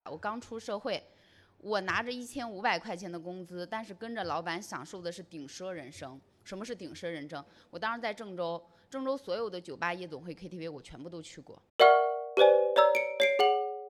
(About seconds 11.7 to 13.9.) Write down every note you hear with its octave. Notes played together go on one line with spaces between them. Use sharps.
A#4 D5 E5 F#5 C#6 F6
G4 B4 C5 D5 G#5
C#5 D5 A#5 E6
C#7 D7
C#5 C7 D7
G#4 F#5 F#7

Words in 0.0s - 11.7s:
我刚出社会，我拿着一千五百块钱的工资，但是跟着老板享受的是顶奢人生。什么是顶奢人生？我当时在郑州，郑州所有的酒吧、夜总会、KTV 我全部都去过。